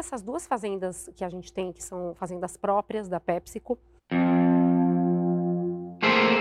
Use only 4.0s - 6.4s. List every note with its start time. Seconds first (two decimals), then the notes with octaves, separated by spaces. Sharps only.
4.11 F2
6.02 A3 A#3 G#4 C5 E5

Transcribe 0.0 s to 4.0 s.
dessas duas fazendas que a gente tem, que são fazendas próprias da PepsiCo,